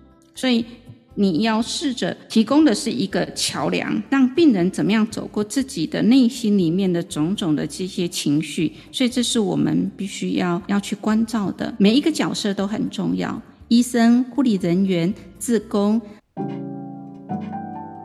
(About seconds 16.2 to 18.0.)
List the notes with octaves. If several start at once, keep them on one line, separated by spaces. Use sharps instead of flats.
C#3 E3 G3 C#4 G5
G2 E3 A3 E4 F#5
G5
A5